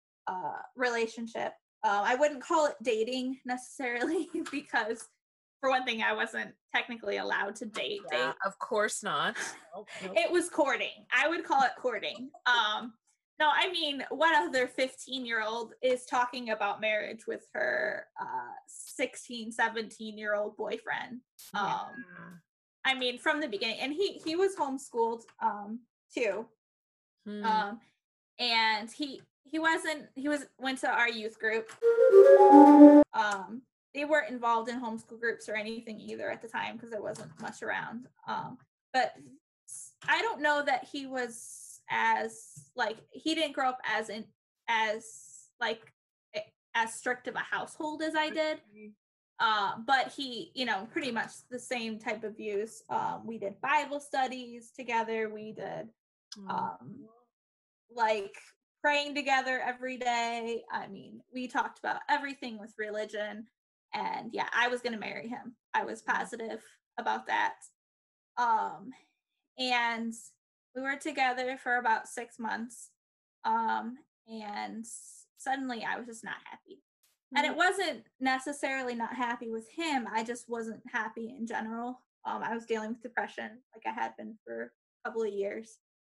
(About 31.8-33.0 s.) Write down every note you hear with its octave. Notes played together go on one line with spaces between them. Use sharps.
A#4
C5
G4
C#5
G#5
D4
D4
D5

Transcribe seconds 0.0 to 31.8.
a relationship. Um, I wouldn't call it dating necessarily because, for one thing, I wasn't technically allowed to date. Yeah, date. Of course not. it was courting. I would call it courting. Um, no, I mean, what other 15 year old is talking about marriage with her uh, 16, 17 year old boyfriend? Um, yeah. I mean, from the beginning, and he he was homeschooled um, too. Hmm. Um, and he he wasn't he was went to our youth group.